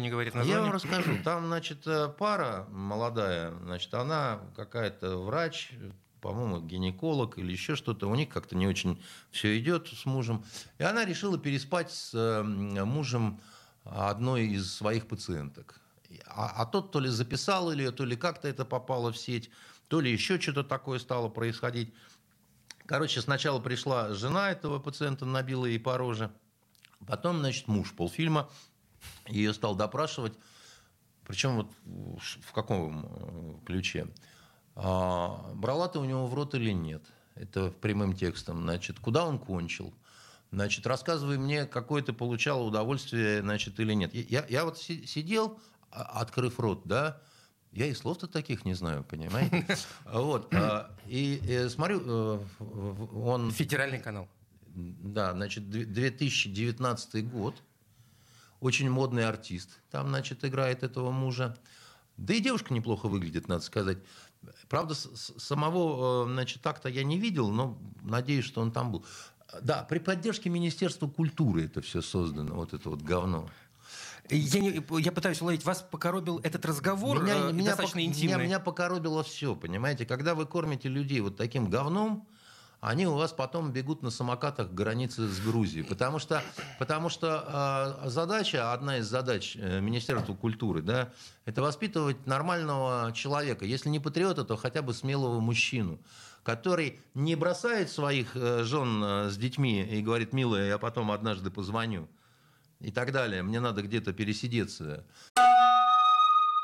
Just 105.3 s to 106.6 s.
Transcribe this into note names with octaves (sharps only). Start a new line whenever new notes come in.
F#5 D#6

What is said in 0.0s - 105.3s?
не говорит Я название. вам расскажу. Там, значит, э, пара молодая, значит, она какая-то врач, по-моему, гинеколог или еще что-то. У них как-то не очень все идет с мужем. И она решила переспать с мужем одной из своих пациенток. А, а тот то ли записал ее, то ли как-то это попало в сеть, то ли еще что-то такое стало происходить. Короче, сначала пришла жена этого пациента, набила ей по роже. Потом, значит, муж полфильма ее стал допрашивать. Причем вот в каком э, ключе? А, брала ты у него в рот или нет? Это прямым текстом. Значит, куда он кончил? Значит, рассказывай мне, какое ты получал удовольствие, значит, или нет. Я, я вот си- сидел, а- открыв рот, да, я и слов-то таких не знаю, понимаете? Вот. а, И э, смотрю, э, он... Федеральный канал. Да, значит, две- 2019 год. Очень модный артист. Там, значит, играет этого мужа. Да и девушка неплохо выглядит, надо сказать. Правда, самого, э, значит, так-то я не видел, но надеюсь, что он там был. Да, при поддержке Министерства культуры это все создано, вот это вот говно. Я, не- я пытаюсь уловить, вас покоробил этот разговор меня, э, меня достаточно пок- интимный. Меня, меня покоробило все, понимаете? Когда вы кормите людей вот таким говном, они у вас потом бегут на самокатах к границе с Грузией. Потому что, потому что э, задача, одна из задач э, Министерства культуры, да, это воспитывать нормального человека. Если не патриота, то хотя бы смелого мужчину который не бросает своих э, жен э, с детьми и говорит, милая, я потом однажды позвоню и так далее. Мне надо где-то пересидеться.